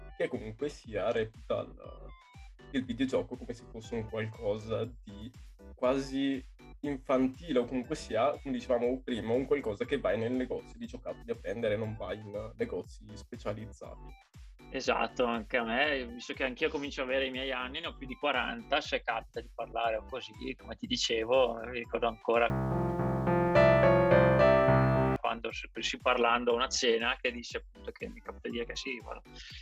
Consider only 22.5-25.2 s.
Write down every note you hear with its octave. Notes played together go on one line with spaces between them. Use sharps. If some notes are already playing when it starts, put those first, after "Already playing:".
Already playing: C2
F3
C2
F3
C2 D5 E5
F3 C#5
C2 C5 D5
C3 D5 E5
C2
C3